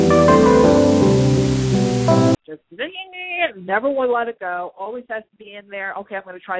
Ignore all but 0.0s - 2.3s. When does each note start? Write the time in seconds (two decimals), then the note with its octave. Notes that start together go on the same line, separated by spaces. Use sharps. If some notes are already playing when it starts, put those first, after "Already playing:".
Already playing: F2 E3 G3 B3
0.10 D5
0.28 D2 D3 A3 C4 C5
0.46 B4
0.64 G2 F3 A3 C4 D4
1.00 D2 C3 G3 C4
1.36 C2 C3 G3
1.72 B2 G3 B3
2.08 A2 G3 C4 E4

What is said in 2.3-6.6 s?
Just never will let it go. Always has to be in there. Okay, I'm going to try